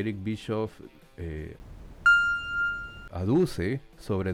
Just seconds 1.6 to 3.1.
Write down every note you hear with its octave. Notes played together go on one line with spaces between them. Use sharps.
F6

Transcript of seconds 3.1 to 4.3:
aduce sobre